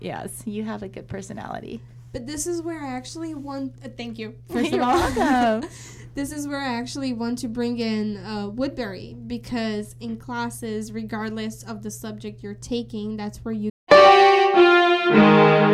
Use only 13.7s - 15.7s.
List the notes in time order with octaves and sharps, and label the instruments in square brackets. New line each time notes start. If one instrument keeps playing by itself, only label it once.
[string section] F#4 G4 [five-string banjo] D5
[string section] F4
D#3 G#3